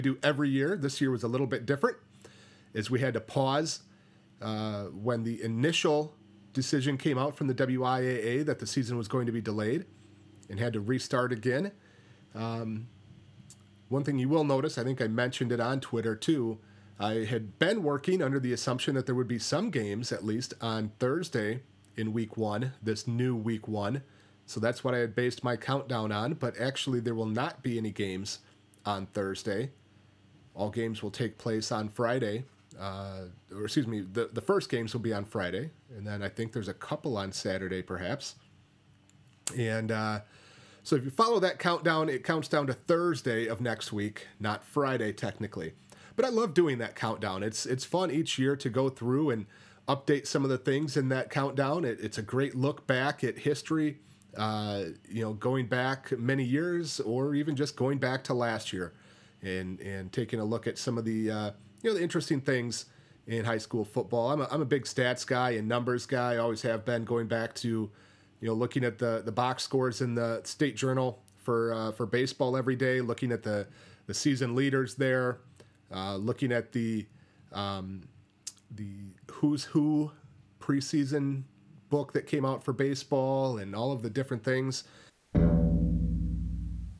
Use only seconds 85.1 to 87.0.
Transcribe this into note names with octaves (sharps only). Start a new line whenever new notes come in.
A#1 E2 G2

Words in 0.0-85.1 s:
do every year. This year was a little bit different, as we had to pause uh, when the initial decision came out from the WIAA that the season was going to be delayed and had to restart again. Um, one thing you will notice, I think I mentioned it on Twitter too. I had been working under the assumption that there would be some games, at least on Thursday in week one, this new week one. So that's what I had based my countdown on, but actually, there will not be any games on Thursday. All games will take place on Friday uh, or excuse me, the, the first games will be on Friday, and then I think there's a couple on Saturday, perhaps. And uh, so if you follow that countdown, it counts down to Thursday of next week, not Friday technically. But I love doing that countdown. It's it's fun each year to go through and update some of the things in that countdown. It, it's a great look back at history. Uh, you know, going back many years, or even just going back to last year, and and taking a look at some of the uh, you know the interesting things in high school football. I'm a, I'm a big stats guy and numbers guy. I always have been going back to, you know, looking at the the box scores in the state journal for uh, for baseball every day, looking at the the season leaders there, uh, looking at the um, the who's who preseason book that came out for baseball and all of the different things.